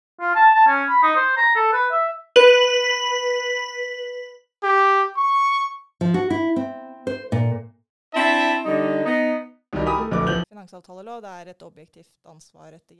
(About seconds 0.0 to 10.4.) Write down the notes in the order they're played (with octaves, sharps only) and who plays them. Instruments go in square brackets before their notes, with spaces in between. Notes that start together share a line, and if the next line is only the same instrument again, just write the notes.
[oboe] F4
A5
A5
C#4
B5
D#4
C5
A#5
A4
B4
E5
[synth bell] B4 F#7
[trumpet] G4
C#6
[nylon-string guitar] F3
F#4
E4
C4
C5
A#2
[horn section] C4 D4 E4 E5 A5
D3 G3 D#4
B3 D#4
[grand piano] C2 D#3 F#3 G3 D#4
G4 A#4 G#5 B5 D#6
A3
D1 A#1 A3 B4 D6
E3 F3 G6 F#7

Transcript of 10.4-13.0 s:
finansavtalelov. Det er et objektivt ansvar etter